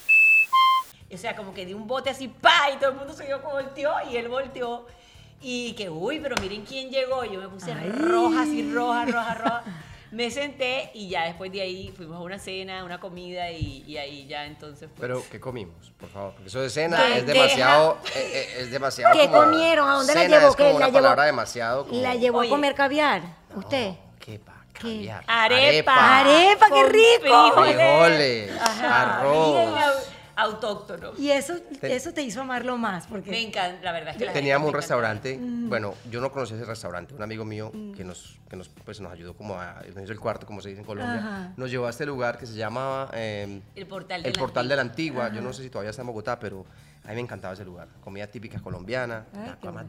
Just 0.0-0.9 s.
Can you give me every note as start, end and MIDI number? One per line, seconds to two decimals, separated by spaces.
0.09 0.42 100
0.53 0.78 84